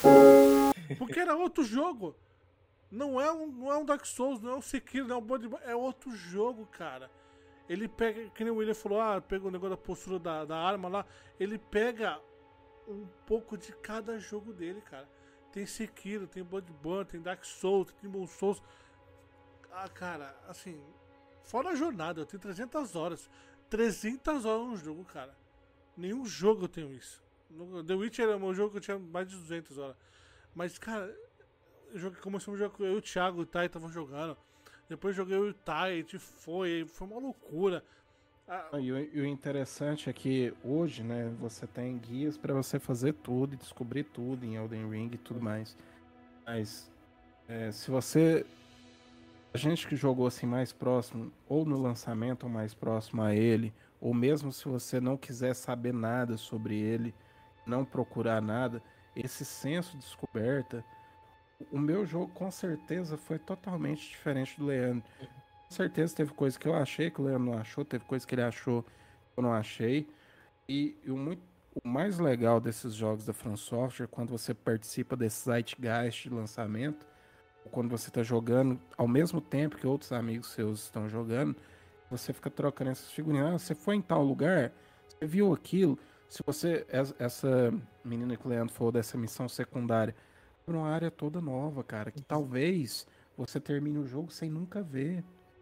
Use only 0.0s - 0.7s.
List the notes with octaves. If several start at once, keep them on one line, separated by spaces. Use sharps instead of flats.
C#4 G#4 C#5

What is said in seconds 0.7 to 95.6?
Porque era outro jogo. Não é um, não é um Dark Souls, não é um Sekiro, não é um Bloodborne. É outro jogo, cara. Ele pega, que nem o William falou, ah, pega o negócio da postura da, da arma lá. Ele pega um pouco de cada jogo dele, cara. Tem Sekiro, tem Bloodborne, tem Dark Souls, tem Demon Souls. Ah, cara, assim, fora a jornada, eu tenho 300 horas. 300 horas no jogo, cara. Nenhum jogo eu tenho isso. The Witcher era um jogo que eu tinha mais de 200 horas. Mas, cara, eu joguei, começamos a jogar com eu e o Thiago, o Tai tava jogando. Depois joguei o gente foi, foi uma loucura. Ah, E o, e o interessante é que hoje, né, você tem guias pra você fazer tudo e descobrir tudo em Elden Ring e tudo mais. Mas é, se você. A gente que jogou assim mais próximo, ou no lançamento ou mais próximo a ele, ou mesmo se você não quiser saber nada sobre ele, não procurar nada, esse senso de descoberta, o meu jogo com certeza foi totalmente diferente do Leandro. Com certeza teve coisa que eu achei que o Leandro não achou, teve coisa que ele achou que eu não achei. E, o, muito, o mais legal desses jogos da From Software, quando você participa desse zeitgeist de lançamento, quando você está jogando ao mesmo tempo que outros amigos seus estão jogando, você fica trocando essas figurinhas. Ah, você foi em tal lugar, você viu aquilo. Se você, es- essa menina que o Leandro falou dessa missão secundária, foi uma área toda nova, cara, que talvez você termine o jogo sem nunca ver.